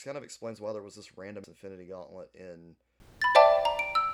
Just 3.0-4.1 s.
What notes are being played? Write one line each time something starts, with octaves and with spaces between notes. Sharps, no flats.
B5 A6
C5 D5 E5 G5 A5 D6
A#5
D7
E6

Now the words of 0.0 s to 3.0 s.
kind of explains why there was this random Infinity Gauntlet in